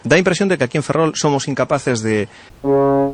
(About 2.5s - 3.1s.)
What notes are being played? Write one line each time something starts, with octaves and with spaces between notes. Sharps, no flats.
C#3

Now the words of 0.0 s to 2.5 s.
dá a impresión de que aquí en Ferrol somos incapaces de,